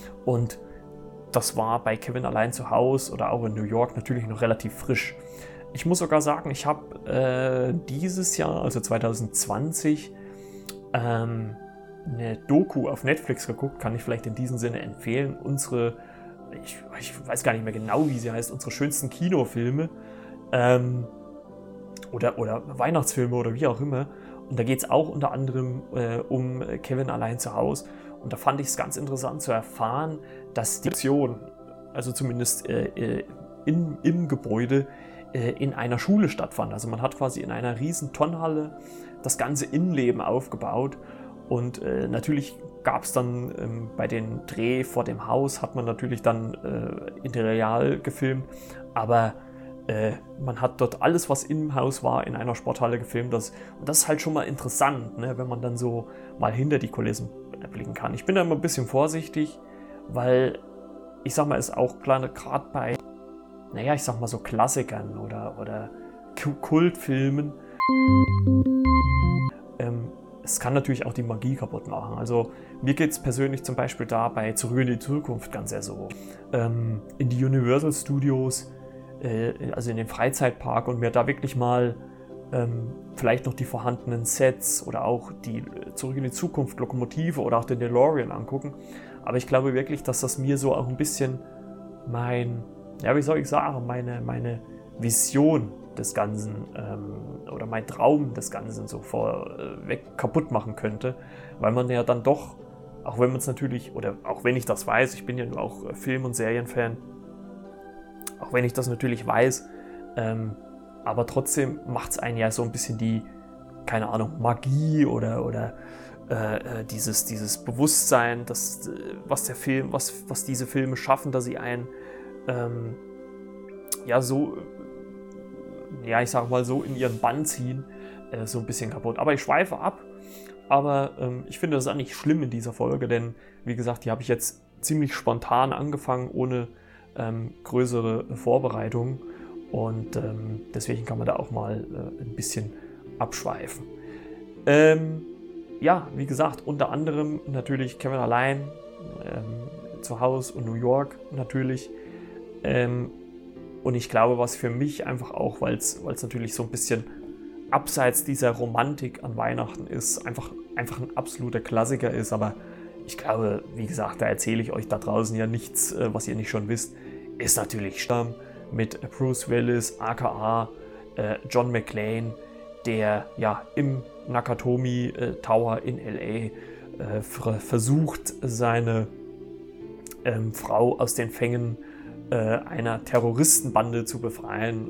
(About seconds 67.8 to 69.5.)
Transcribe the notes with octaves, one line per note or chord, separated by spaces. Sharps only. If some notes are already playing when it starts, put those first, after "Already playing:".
Already playing: C6
C4
G2
G2
C4
C4
D2 C6
C3
F3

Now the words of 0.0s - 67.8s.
Und das war bei Kevin allein zu Hause oder auch in New York natürlich noch relativ frisch. Ich muss sogar sagen, ich habe äh, dieses Jahr, also 2020, ähm, eine Doku auf Netflix geguckt, kann ich vielleicht in diesem Sinne empfehlen. Unsere, ich, ich weiß gar nicht mehr genau, wie sie heißt, unsere schönsten Kinofilme ähm, oder, oder Weihnachtsfilme oder wie auch immer. Und da geht es auch unter anderem äh, um Kevin allein zu Hause. Und da fand ich es ganz interessant zu erfahren, dass die Aktion, also zumindest äh, äh, in, im Gebäude, äh, in einer Schule stattfand. Also man hat quasi in einer riesen Tonnhalle das ganze Innenleben aufgebaut und äh, natürlich gab es dann ähm, bei den Dreh vor dem Haus, hat man natürlich dann äh, interreal gefilmt, aber äh, man hat dort alles, was im Haus war, in einer Sporthalle gefilmt. Das, und das ist halt schon mal interessant, ne, wenn man dann so mal hinter die Kulissen blicken kann. Ich bin da immer ein bisschen vorsichtig, weil ich sag mal, ist auch gerade bei, naja, ich sag mal so Klassikern oder, oder Kultfilmen,